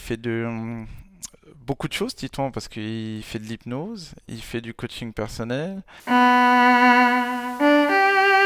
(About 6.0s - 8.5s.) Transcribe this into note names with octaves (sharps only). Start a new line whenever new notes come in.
B3
D4
G4